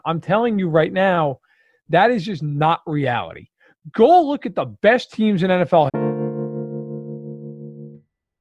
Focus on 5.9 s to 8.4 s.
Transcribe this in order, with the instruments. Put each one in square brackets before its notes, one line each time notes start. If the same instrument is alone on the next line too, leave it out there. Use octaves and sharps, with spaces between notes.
[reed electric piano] D3 A3 F4 A#4 C5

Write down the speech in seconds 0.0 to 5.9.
I'm telling you right now, that is just not reality. Go look at the best teams in NFL